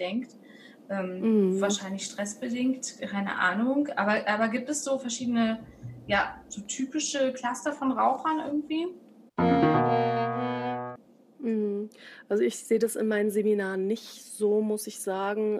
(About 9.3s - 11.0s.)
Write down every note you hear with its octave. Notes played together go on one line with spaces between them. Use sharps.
F2 A#3
C#3
D#3
B2
A#3
B3